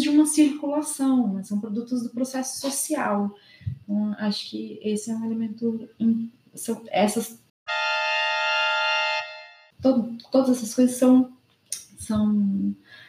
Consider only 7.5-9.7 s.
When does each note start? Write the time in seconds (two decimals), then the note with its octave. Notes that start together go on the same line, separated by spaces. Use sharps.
7.68 D#5 F5 G#5 A5 F6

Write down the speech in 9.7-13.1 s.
todo, todas essas coisas são, são